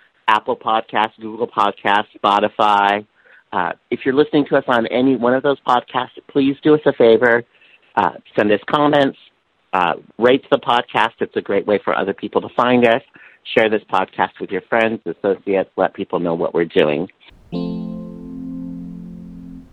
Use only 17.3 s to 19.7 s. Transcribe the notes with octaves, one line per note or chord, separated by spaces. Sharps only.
F3 A3 C4